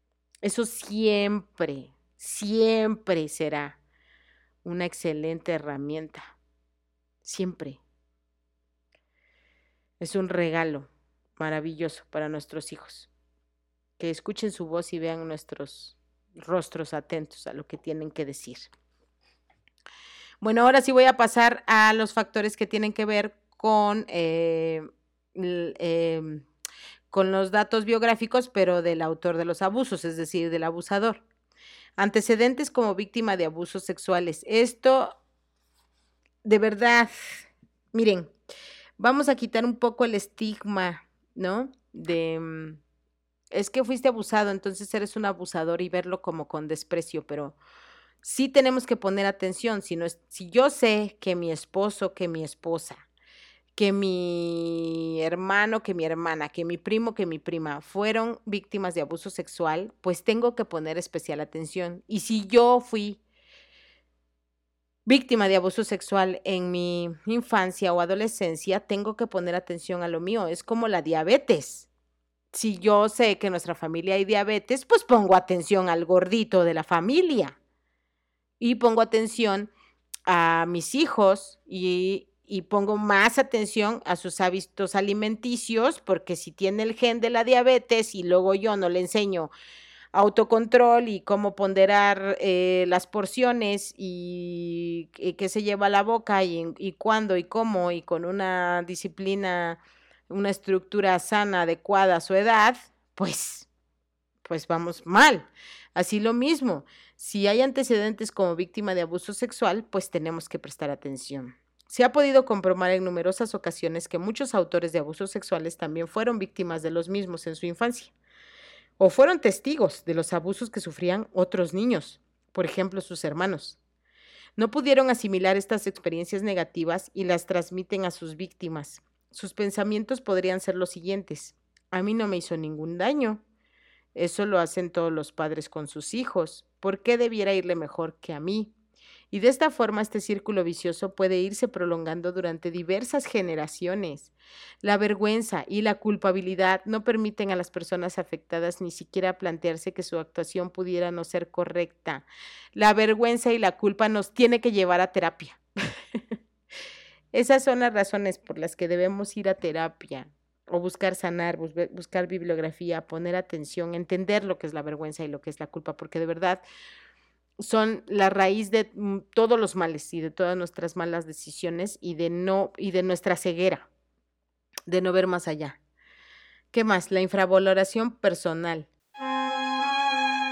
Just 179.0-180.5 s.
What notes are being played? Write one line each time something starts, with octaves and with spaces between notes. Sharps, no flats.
C4 G#5
C4
C#4
C4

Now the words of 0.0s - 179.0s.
Eso siempre, siempre será una excelente herramienta. Siempre. Es un regalo maravilloso para nuestros hijos. Que escuchen su voz y vean nuestros rostros atentos a lo que tienen que decir. Bueno, ahora sí voy a pasar a los factores que tienen que ver con eh, eh, con los datos biográficos, pero del autor de los abusos, es decir, del abusador. Antecedentes como víctima de abusos sexuales. Esto, de verdad, miren, vamos a quitar un poco el estigma, ¿no? De, mm, es que fuiste abusado, entonces eres un abusador y verlo como con desprecio, pero sí tenemos que poner atención. Si, no es, si yo sé que mi esposo, que mi esposa, que mi hermano, que mi hermana, que mi primo, que mi prima fueron víctimas de abuso sexual, pues tengo que poner especial atención. Y si yo fui víctima de abuso sexual en mi infancia o adolescencia, tengo que poner atención a lo mío. Es como la diabetes. Si yo sé que en nuestra familia hay diabetes, pues pongo atención al gordito de la familia. Y pongo atención a mis hijos y y pongo más atención a sus hábitos alimenticios, porque si tiene el gen de la diabetes y luego yo no le enseño autocontrol y cómo ponderar eh, las porciones y, qué se lleva a la boca y, y cuándo y cómo y con una disciplina, una estructura sana, adecuada a su edad, pues, pues vamos mal. Así lo mismo, si hay antecedentes como víctima de abuso sexual, pues tenemos que prestar atención. Se ha podido comprobar en numerosas ocasiones que muchos autores de abusos sexuales también fueron víctimas de los mismos en su infancia, o fueron testigos de los abusos que sufrían otros niños, por ejemplo sus hermanos. No pudieron asimilar estas experiencias negativas y las transmiten a sus víctimas. Sus pensamientos podrían ser los siguientes. A mí no me hizo ningún daño. Eso lo hacen todos los padres con sus hijos. ¿Por qué debiera irle mejor que a mí? Y de esta forma este círculo vicioso puede irse prolongando durante diversas generaciones. La vergüenza y la culpabilidad no permiten a las personas afectadas ni siquiera plantearse que su actuación pudiera no ser correcta. La vergüenza y la culpa nos tiene que llevar a terapia. Esas son las razones por las que debemos ir a terapia o buscar sanar, buscar bibliografía, poner atención, entender lo que es la vergüenza y lo que es la culpa, porque de verdad son la raíz de mm, todos los males y de todas nuestras malas decisiones y de no y de nuestra ceguera de no ver más allá. ¿Qué más? La infravaloración personal.